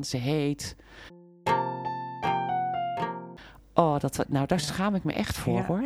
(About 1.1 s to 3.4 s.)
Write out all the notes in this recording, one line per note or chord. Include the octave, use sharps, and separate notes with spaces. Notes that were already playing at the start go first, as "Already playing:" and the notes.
Already playing: F3
C3 F3 A#3 A5
A5
C3 F3 A#3 G5
F#5
F5
C3 F3 A#3